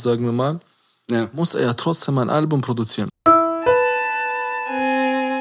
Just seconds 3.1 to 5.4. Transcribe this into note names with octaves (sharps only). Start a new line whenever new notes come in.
E4 E6
B4 A5
C4 G#5